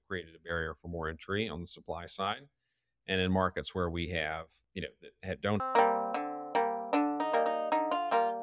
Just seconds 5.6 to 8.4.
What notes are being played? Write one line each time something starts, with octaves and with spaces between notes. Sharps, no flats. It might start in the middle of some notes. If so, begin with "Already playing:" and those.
Already playing: C4
G3 A#3
D3
G3 A#3
D3 D4
D#4
G3 A#3
D#4
D3 D#4
F4
G3 A#3 F4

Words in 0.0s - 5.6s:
created a barrier for more entry on the supply side. And in markets where we have you know that don't